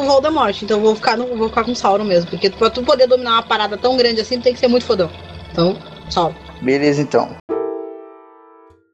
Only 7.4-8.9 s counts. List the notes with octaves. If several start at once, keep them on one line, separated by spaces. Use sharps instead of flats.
E4 G4 A4 A#4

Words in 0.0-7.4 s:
Voldemort. Então eu vou ficar, no, vou ficar com o Sauron mesmo. Porque pra tu poder dominar uma parada tão grande assim, tu tem que ser muito fodão. Então, Sauron. Beleza, então.